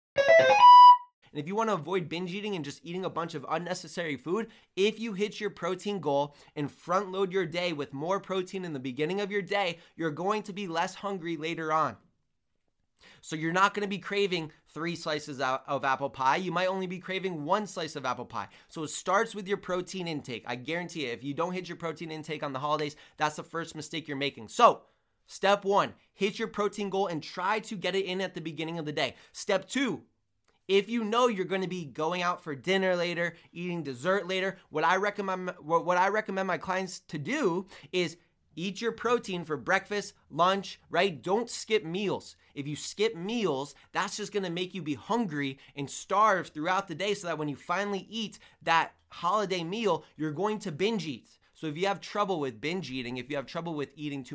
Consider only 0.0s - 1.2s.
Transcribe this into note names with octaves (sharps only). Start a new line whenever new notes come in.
C#5
E5
C5
G#5
B5